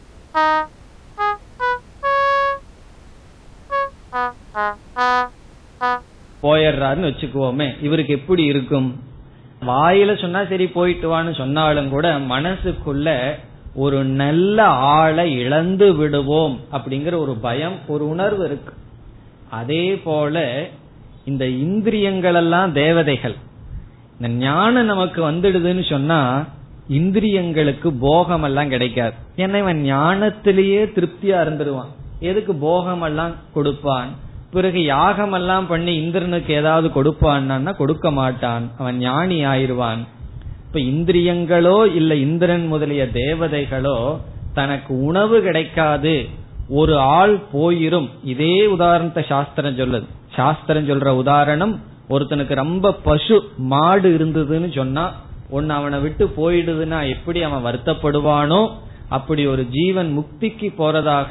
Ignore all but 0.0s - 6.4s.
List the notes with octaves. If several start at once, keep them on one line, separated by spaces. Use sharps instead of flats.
D#4
G#4
B4
C#5
C#5
B3
G#3
B3
B3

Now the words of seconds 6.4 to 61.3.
போயிடுறாருன்னு வச்சுக்குவோமே இவருக்கு எப்படி இருக்கும்? வாயில சொன்னா சரி போயிட்டு வான்னு சொன்னாலும் கூட மனசுக்குள்ள ஒரு நல்ல ஆளை இழந்து விடுவோம் அப்படிங்கிற ஒரு பயம் ஒரு உணர்வு இருக்கு. அதே போல இந்த இந்திரியங்கள் எல்லாம் தேவதைகள். இந்த ஞானம் நமக்கு வந்துடுதுன்னு சொன்னா இந்திரியங்களுக்கு போகம் எல்லாம் கிடைக்காது. ஏன்னா இவன் ஞானத்திலேயே திருப்தியா இருந்துருவான். எதுக்கு போகம் எல்லாம் கொடுப்பான்? பிறகு யாகம் எல்லாம் பண்ணி இந்திரனுக்கு ஏதாவது கொடுப்பான்னா கொடுக்க மாட்டான். அவன் ஞானி ஆயிருவான் இப்ப இந்திரியங்களோ இல்ல இந்திரன் முதலிய தேவதைகளோ தனக்கு உணவு கிடைக்காது. ஒரு ஆள் போயிரும். இதே உதாரணத்தை சாஸ்திரம் சொல்லுது. சாஸ்திரம் சொல்ற உதாரணம் ஒருத்தனுக்கு ரொம்ப பசு மாடு இருந்ததுன்னு சொன்னா ஒன்னு அவனை விட்டு போயிடுதுன்னா எப்படி அவன் வருத்தப்படுவானோ அப்படி ஒரு ஜீவன் முக்திக்கு போறதாக